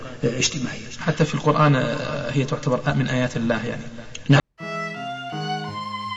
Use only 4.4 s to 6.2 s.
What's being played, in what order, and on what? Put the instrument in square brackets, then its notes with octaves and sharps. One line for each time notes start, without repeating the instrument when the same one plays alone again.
[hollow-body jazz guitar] E3 G#3 [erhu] E5
[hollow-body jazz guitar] C3 [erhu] F5
[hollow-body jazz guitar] D#3 G#3 [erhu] F#5
[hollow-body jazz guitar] G#2 [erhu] C6